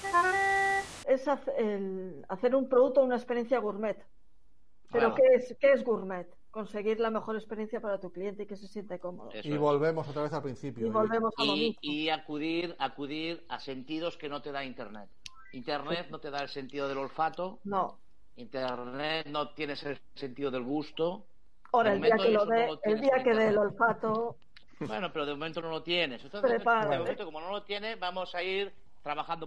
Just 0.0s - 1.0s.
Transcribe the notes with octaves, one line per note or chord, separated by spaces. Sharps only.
G4
F4
F#4
G4